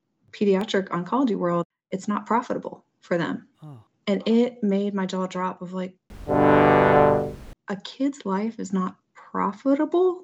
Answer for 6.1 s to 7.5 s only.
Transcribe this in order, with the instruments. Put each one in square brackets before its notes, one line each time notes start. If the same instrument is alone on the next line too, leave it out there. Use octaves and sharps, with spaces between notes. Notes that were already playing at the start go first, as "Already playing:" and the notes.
[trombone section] G2 B2 D3